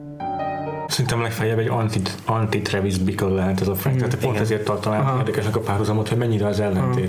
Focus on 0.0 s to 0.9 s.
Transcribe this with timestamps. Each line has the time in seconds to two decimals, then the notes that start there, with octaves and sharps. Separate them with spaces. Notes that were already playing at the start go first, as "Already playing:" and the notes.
Already playing: D3
0.20 F#2 G5
0.39 D#5
0.59 D3
0.66 A#4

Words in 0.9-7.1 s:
Szerintem legfeljebb egy anti, anti Travis Bickle lehet ez a Frank, uh-huh. tehát pont ezért tartanám Aha. érdekesnek a párhuzamot, hogy mennyire az ellentét.